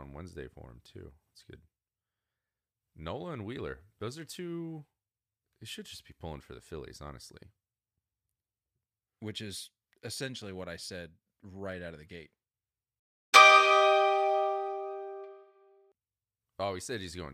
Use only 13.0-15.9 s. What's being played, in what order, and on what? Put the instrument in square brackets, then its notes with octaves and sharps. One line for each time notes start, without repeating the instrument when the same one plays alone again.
[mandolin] G4 D#5 D6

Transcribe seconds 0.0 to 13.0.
on Wednesday for him too. That's good. Nola and Wheeler. Those are two. It should just be pulling for the Phillies, honestly. which is essentially what I said right out of the gate.